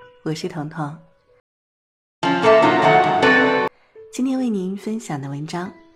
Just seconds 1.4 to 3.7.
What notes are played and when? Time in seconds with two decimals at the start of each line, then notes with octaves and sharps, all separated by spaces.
2.23 F3 C#4
2.42 A#2 A#3 A4 B4 E5 A5
2.62 F#3 D#4 F4
2.82 D#3 F#3 A3 F#5
3.04 G#2
3.22 F#3 C4 F#4 A4 B4 D5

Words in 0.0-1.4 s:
我是彤彤。